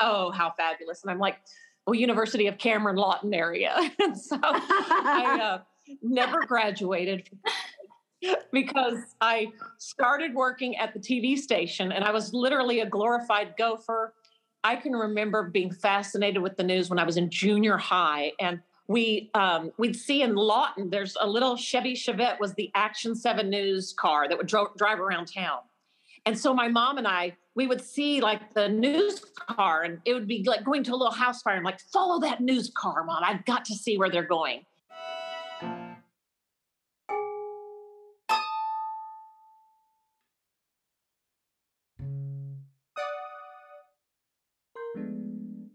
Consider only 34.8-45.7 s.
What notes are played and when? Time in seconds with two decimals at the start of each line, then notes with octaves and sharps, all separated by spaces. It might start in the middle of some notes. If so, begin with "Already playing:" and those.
34.93 E5 F#5 B5
35.60 A#2 F3 A5
37.09 G#4 G5 G#5
38.29 A5 D#6
41.99 C#3
42.96 D5 F#5 D#6
44.75 A#4 C6 G6
44.94 F3 G#3 A3 B3 D4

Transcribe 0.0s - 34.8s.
Oh, how fabulous! And I'm like, well, University of Cameron Lawton area. and so I uh, never graduated because I started working at the TV station, and I was literally a glorified gopher. I can remember being fascinated with the news when I was in junior high, and we um, we'd see in Lawton, there's a little Chevy Chevette was the Action Seven News car that would dro- drive around town, and so my mom and I we would see like the news car, and it would be like going to a little house fire. and like, follow that news car, mom. I've got to see where they're going.